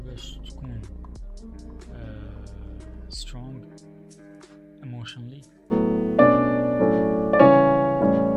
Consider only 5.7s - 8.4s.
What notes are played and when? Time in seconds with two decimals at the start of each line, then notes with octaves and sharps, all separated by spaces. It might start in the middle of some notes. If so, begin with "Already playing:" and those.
Already playing: A2 F#3 A3 B3
6.19 B2 A3 C#4 D4 D5
6.79 A2 F#3 A3 C#4
7.33 D5
7.39 C#3 E3 G3 C#4 C#5
8.01 A2 E3 G3 C#4